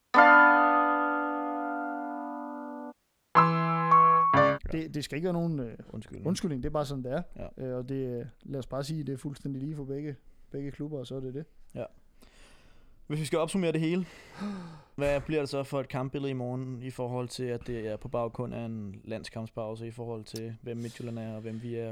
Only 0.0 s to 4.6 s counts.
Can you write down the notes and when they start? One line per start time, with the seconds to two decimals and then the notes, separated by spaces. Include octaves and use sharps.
0.14 B3 D4 F5
3.35 E3 C6 E6
3.91 C#6
4.34 C#2 D5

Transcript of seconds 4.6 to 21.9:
Ja. ja. det, det skal ikke være nogen øh, Undskyld. undskyldning, det er bare sådan, det er. Ja. Øh, og det, lad os bare sige, det er fuldstændig lige for begge, begge klubber, og så er det det. Hvis vi skal opsummere det hele, hvad bliver det så for et kampbillede i morgen i forhold til, at det er på baggrund af en landskampspause, i forhold til, hvem Midtjylland er, og hvem vi er,